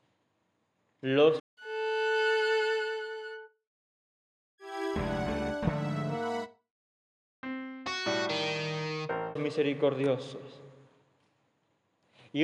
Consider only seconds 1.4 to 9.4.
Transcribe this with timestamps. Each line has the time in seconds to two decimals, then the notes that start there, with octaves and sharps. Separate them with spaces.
1.64 A4 F#6
4.58 E4 G4 G#6
4.96 F1 D2 G#3 D4 F#5
5.28 C#2 G3 A3
5.62 G#2 D3 F3 A3 E5
6.09 A#3 F#5 B5
7.43 C4
7.86 F#4 C#6
8.06 A2 G3
8.29 D#3
9.09 A1 A#4 C5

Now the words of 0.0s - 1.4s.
Los